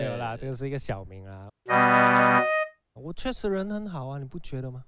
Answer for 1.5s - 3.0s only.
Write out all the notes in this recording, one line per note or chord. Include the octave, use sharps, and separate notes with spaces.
B2 G3 B3 D#5
D#5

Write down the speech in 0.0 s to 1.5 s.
没有啦，这个是一个小名啦。